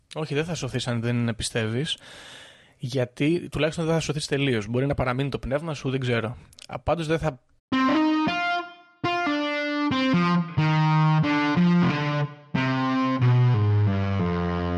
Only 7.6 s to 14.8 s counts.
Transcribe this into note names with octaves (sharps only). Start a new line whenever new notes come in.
C4
D4
D#4
F4
F4
D4
C4
F3
D#3
D3
F3
C3
D3
C3
B2
G#2
G2
F2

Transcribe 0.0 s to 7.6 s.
Όχι, δεν θα σωθείς αν δεν πιστεύει. Γιατί τουλάχιστον δεν θα σωθείς τελείως. Μπορεί να παραμείνει το πνεύμα σου, δεν ξέρω. Πάντως δεν θα,